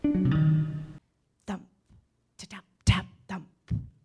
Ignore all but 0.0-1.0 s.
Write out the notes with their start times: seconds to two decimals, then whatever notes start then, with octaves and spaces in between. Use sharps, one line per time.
0.04 D4
0.15 F#3
0.25 C3
0.35 D#3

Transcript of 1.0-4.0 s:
thump, tap, tap, thump,